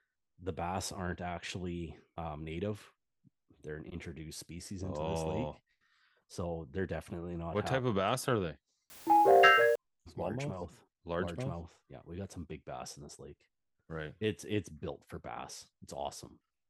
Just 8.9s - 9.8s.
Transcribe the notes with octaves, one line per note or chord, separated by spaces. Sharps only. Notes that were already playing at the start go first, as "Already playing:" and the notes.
E4 G#5
G4 A#4 C5 D5 F5 F#5
E6 G6 G#6 A#6 C7 F7
A#4 D5 G#6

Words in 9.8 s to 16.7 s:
Smallmouth? largemouth? large, mouth? Largemouth. Yeah, we got some big bass in this lake. Right It's it's built for bass. It's awesome.